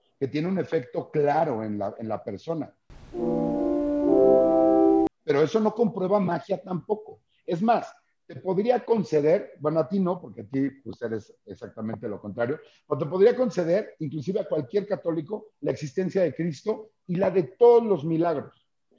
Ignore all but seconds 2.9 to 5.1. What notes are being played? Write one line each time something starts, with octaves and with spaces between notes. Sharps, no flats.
E3 A#3 D4 F4
D3 G3 C4 E4 G4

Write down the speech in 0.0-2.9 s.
que tiene un efecto claro en la, en la persona,